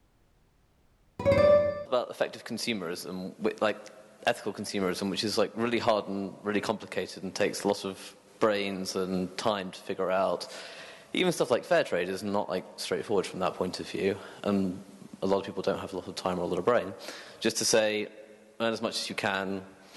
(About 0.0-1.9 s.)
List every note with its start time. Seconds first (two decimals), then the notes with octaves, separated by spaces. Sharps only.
1.19 B4
1.25 C#5
1.32 C5
1.38 D5